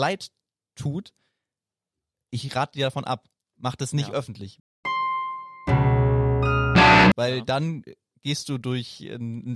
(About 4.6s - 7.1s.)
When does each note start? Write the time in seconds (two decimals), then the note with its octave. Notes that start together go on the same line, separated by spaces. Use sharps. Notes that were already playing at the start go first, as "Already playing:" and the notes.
4.85 C6
5.67 C#2 B2
6.42 D#6 F6
6.76 F#3 D4 D#6 G#6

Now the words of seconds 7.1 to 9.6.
weil Ja. dann gehst du durch ein,